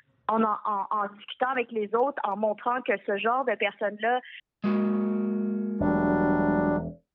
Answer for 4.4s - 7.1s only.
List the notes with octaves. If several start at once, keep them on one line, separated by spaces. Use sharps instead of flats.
G#3 A#3 F#4
E1 F#3 G3 D4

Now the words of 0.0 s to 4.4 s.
en, discutant avec les autres, en montrant que ce genre de personnes-là,